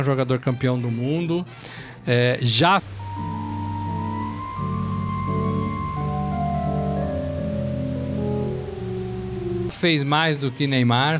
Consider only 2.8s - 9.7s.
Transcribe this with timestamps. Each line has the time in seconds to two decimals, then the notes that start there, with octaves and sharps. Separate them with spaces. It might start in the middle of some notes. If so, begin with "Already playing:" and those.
2.81 G2
2.99 A#5
3.16 E3 A3 D4 B5
3.34 A5
3.51 G2 A#5
3.75 A#5
3.87 E3 A3 D4
3.98 B5
4.13 B5
4.22 A1 C6
4.39 C6
4.57 G2 D3 F#3 A3 D6
4.74 C#6
4.91 A1 C6
5.09 C6
5.27 G2 D3 F#3 A3 C#6
5.44 C#6
5.62 D#2 C6
5.97 D3 G3 F#5
6.32 D#2 F5
6.55 E5
6.67 D3 G3
6.79 D#5
6.96 C#5
7.02 F2 D5
7.37 C3 E3 G#3 C#5
7.72 F2
7.95 B4
8.07 C3 E3 G#3
8.18 G#4
8.42 C2 F#4
8.65 G4
8.77 A#2 F#3
8.89 F#4
9.12 C2
9.36 F4
9.47 A#2 F#3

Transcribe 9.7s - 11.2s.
fez mais do que Neymar,